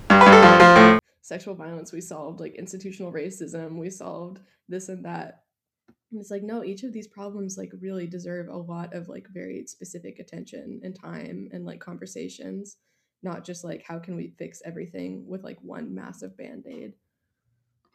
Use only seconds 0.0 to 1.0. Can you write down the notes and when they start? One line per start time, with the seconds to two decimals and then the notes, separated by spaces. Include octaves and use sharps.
0.10 G2
0.21 B4
0.26 G2
0.32 A4
0.42 F3
0.60 F3
0.76 A2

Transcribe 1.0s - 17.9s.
sexual violence we solved like institutional racism we solved this and that. And it's like no each of these problems like really deserve a lot of like very specific attention and time and like conversations not just like how can we fix everything with like one massive band-aid.